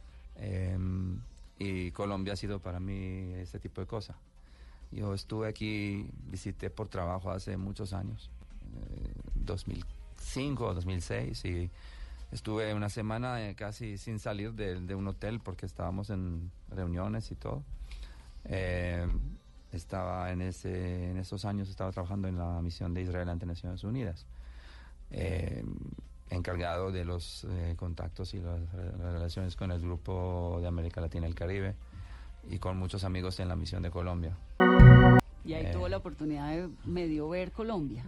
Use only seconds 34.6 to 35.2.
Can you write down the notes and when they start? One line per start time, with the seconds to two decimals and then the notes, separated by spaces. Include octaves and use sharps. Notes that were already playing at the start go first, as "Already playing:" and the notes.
Already playing: F#3 B3 F#4
34.79 B2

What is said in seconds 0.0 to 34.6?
Eh, y Colombia ha sido para mí ese tipo de cosa. Yo estuve aquí, visité por trabajo hace muchos años, eh, 2005 o 2006, y estuve una semana eh, casi sin salir de, de un hotel porque estábamos en reuniones y todo. Eh, estaba en, ese, en esos años, estaba trabajando en la misión de Israel ante Naciones Unidas, eh, encargado de los eh, contactos y las, re- las relaciones con el grupo de América Latina y el Caribe y con muchos amigos en la misión de Colombia.